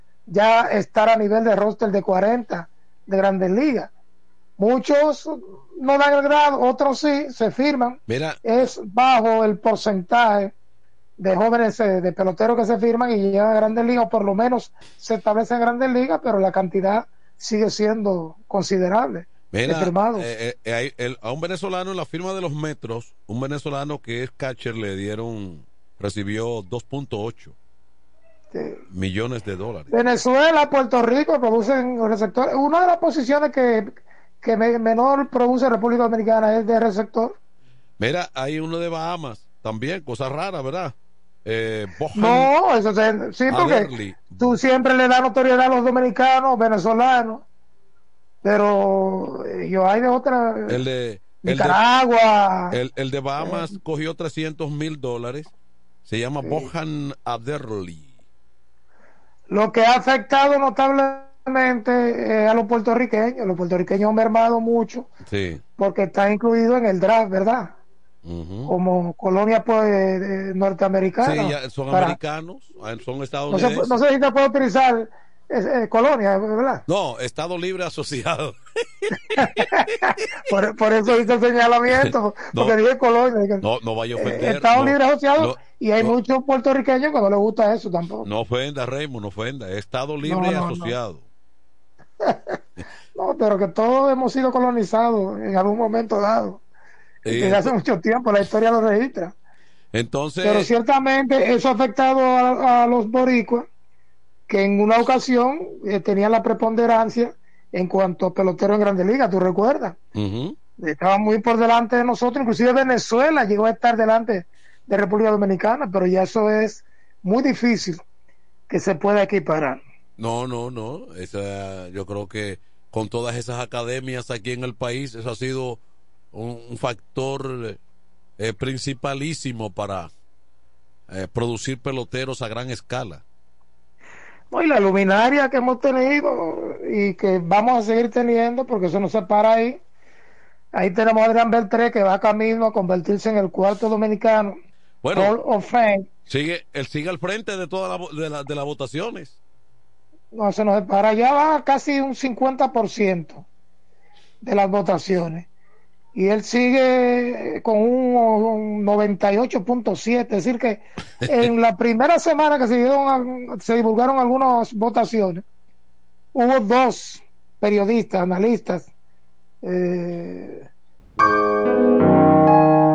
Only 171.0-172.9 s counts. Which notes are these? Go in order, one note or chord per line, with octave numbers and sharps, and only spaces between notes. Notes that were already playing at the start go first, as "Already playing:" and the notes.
G#2 C#6 D6 G6
B3
F#2 D#3
G#5